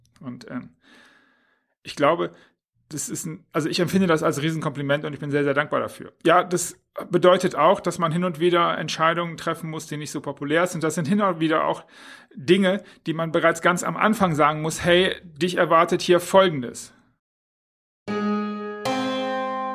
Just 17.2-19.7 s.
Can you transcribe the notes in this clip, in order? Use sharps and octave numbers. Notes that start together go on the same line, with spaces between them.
G#3 G#4
C4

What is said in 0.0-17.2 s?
Und ähm, ich glaube, das ist ein, also ich empfinde das als Riesenkompliment und ich bin sehr, sehr dankbar dafür. Ja, das bedeutet auch, dass man hin und wieder Entscheidungen treffen muss, die nicht so populär sind. Das sind hin und wieder auch Dinge, die man bereits ganz am Anfang sagen muss, hey, dich erwartet hier Folgendes.